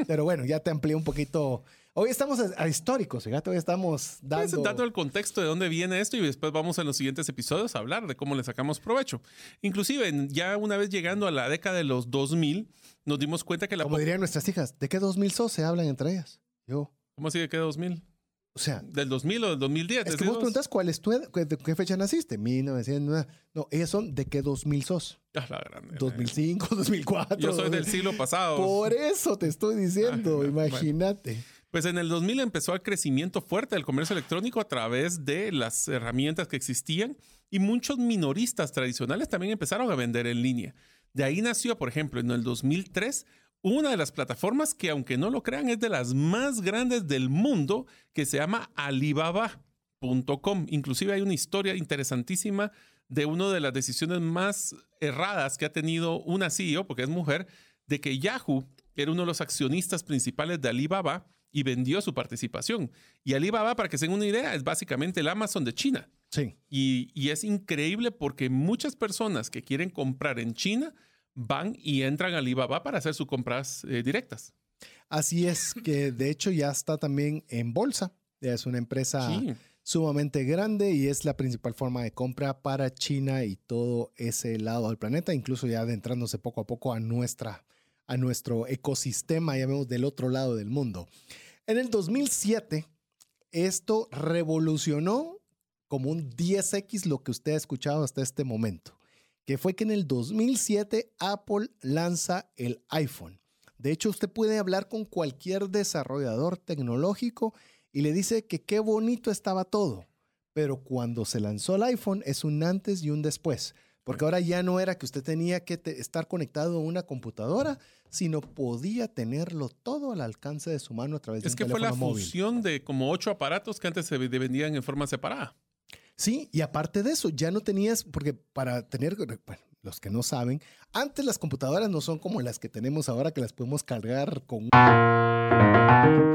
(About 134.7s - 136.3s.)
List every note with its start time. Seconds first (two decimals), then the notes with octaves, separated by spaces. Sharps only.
134.73 B2
134.87 A#2
135.51 A#2
135.60 G#2
135.74 A#2
135.88 B2
136.03 D#3
136.18 D#3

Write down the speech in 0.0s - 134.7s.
Pero bueno, ya te amplié un poquito. Hoy estamos a, a históricos, fíjate, hoy estamos Pues, dando... dando el contexto de dónde viene esto y después vamos en los siguientes episodios a hablar de cómo le sacamos provecho. Inclusive, ya una vez llegando a la década de los 2000, nos dimos cuenta que la... Como dirían nuestras hijas, ¿de qué 2000 sos se hablan entre ellas? Yo, ¿Cómo así de qué 2000? o sea, ¿Del 2000 o del 2010? es que vos preguntas cuál es tu de qué fecha naciste, 1900, no, ellas son de qué 2000 sos. Ah, la grande. 2005, 2004. Yo soy del siglo pasado. Por eso te estoy diciendo, Ah, imagínate. Pues en el 2000 empezó el crecimiento fuerte del comercio electrónico a través de las herramientas que existían y muchos minoristas tradicionales también empezaron a vender en línea. De ahí nació, por ejemplo, en el 2003, una de las plataformas que, aunque no lo crean, es de las más grandes del mundo, que se llama Alibaba.com. Inclusive hay una historia interesantísima de una de las decisiones más erradas que ha tenido una CEO, porque es mujer, de que Yahoo era uno de los accionistas principales de Alibaba y vendió su participación. Y Alibaba, para que se den una idea, es básicamente el Amazon de China. Sí. Y, y es increíble porque muchas personas que quieren comprar en China van y entran a Alibaba para hacer sus compras eh, directas. Así es que de hecho ya está también en bolsa. Es una empresa Sí. sumamente grande y es la principal forma de compra para China y todo ese lado del planeta, incluso ya adentrándose poco a poco a nuestra a nuestro ecosistema, ya vemos del otro lado del mundo. En el 2007 esto revolucionó como un 10x lo que usted ha escuchado hasta este momento, que fue que en el 2007 Apple lanza el iPhone. De hecho, usted puede hablar con cualquier desarrollador tecnológico y le dice que qué bonito estaba todo. Pero cuando se lanzó el iPhone es un antes y un después. Porque ahora ya no era que usted tenía que te- estar conectado a una computadora, sino podía tenerlo todo al alcance de su mano a través de Es un que fue la teléfono móvil. fusión de como ocho aparatos que antes se vendían en forma separada. Sí, y aparte de eso, ya no tenías, porque para tener, bueno, los que no saben, antes las computadoras no son como las que tenemos ahora que las podemos cargar con